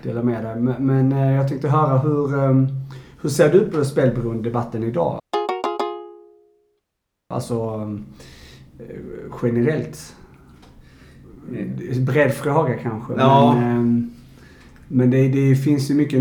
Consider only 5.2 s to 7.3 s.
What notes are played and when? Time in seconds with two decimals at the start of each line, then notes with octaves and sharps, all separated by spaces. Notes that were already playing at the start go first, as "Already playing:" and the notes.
5.33 F4 G#4
5.49 F#4 A#4
5.64 F4 G#4
5.79 F4 G#4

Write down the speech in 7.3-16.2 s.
Alltså ehm, eh, generellt. Eh. Bred fråga kanske. Ja. Men, men det, det finns ju mycket.